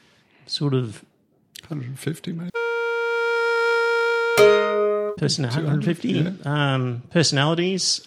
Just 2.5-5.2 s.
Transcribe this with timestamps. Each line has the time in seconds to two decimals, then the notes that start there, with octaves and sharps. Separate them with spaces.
2.55 A#4
4.37 G#3 D#5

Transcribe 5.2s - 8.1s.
person, 150 Yeah. um, personalities.